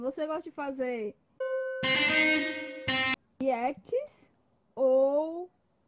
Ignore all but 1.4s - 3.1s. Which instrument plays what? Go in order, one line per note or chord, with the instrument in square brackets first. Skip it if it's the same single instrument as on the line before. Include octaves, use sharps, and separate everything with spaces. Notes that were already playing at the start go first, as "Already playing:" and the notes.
Already playing: [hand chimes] C5
[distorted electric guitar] C4
D4
D#4
C4